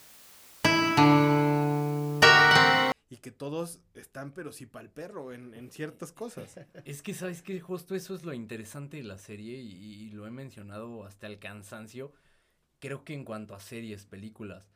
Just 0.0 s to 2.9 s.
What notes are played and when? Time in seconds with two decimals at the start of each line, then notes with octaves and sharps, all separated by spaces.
0.65 E4
0.97 D3
2.22 F#4 G4 A#4 E5
2.51 C4 F#5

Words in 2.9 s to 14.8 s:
y que todos están, pero sí para el perro en, en, ciertas cosas. Es que, ¿sabes que Justo eso es lo interesante de la serie y, y lo he mencionado hasta el cansancio. Creo que en cuanto a series, películas,